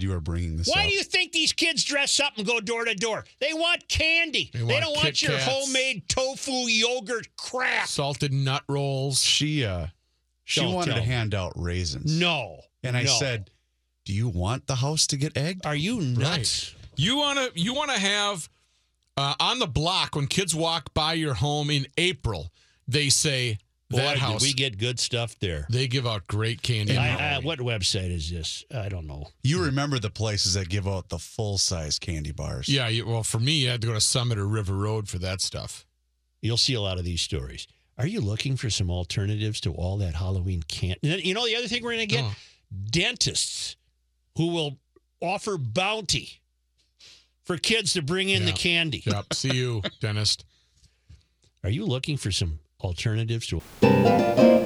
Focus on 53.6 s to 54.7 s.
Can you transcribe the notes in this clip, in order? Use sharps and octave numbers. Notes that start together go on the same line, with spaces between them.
G2 C3 G#3 A#4 B4 A5
E2 G3 B4 F5
F4 D5
A#3 E4 F4 C5 D5 D#5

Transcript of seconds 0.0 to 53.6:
you are bringing this Why up. do you think these kids dress up and go door to door? They want candy. They They, want don't want your Kats. homemade tofu yogurt crap. Salted nut rolls. she uh, she Don't wanted tell to me. hand out raisins. No. and I no. said, "Do you want the house to get egged?" Are you nuts? You wanna you wanna have uh, on the block when kids walk by your home in April. They say Boy, that did house. we get good stuff there. they give out great candy. I, I, what website is this? I don't know. You remember the places that give out the full size candy bars? yeah, you, well, for me, you had to go to Summit or River Road for that stuff. You'll see a lot of these stories. Are you looking for some alternatives to all that Halloween candy? You know, the other thing we're going to get Oh. dentists who will offer bounty for kids to bring in the candy. Yep. See you, dentist. Are you looking for some alternatives to